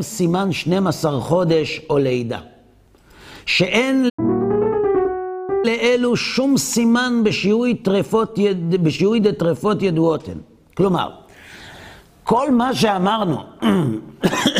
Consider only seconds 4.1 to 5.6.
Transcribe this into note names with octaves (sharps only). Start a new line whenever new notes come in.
A#2 G3 A#3 E4
F#4
G4
G#4
A4
G#4
G4
F#4
F#4
G4